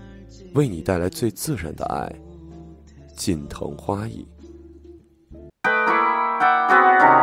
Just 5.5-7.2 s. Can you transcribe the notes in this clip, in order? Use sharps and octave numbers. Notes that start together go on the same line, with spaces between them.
A3 B4 D#5 G5
A#3 E4 B5 C#6
D5 E5 F#5 G5
B3 C4 F#4 G#4
C3 D#3 C#4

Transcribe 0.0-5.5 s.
：“为你带来最自然的爱，近藤花艺。”